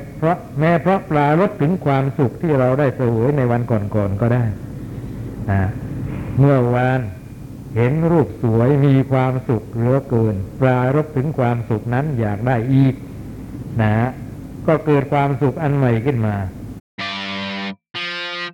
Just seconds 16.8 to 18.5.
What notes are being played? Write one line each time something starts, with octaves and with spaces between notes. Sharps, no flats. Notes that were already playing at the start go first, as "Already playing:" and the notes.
G2 D5
F3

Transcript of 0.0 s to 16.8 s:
เพราะแม้เพราะปลารดถึงความสุขที่เราได้เสวยในวันก่อนๆก็ได้นะเมื่อวานเห็นรูปสวยมีความสุขเหลือเกิน ปลารดถึงความสุขนั้นอยากได้อีกนะก็เกิดความสุขอันใหม่ขึ้นมา